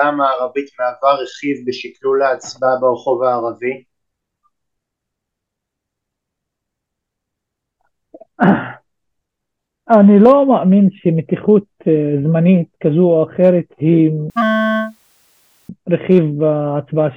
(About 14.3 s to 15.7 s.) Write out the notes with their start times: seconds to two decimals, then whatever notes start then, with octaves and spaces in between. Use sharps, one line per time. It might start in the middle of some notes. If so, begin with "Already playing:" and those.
14.37 A#3
14.42 A3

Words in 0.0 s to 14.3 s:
המערבית מהווה רכיב בשקלול ההצבעה ברחוב הערבי? אני לא מאמין שמתיחות אה, זמנית כזו או אחרת היא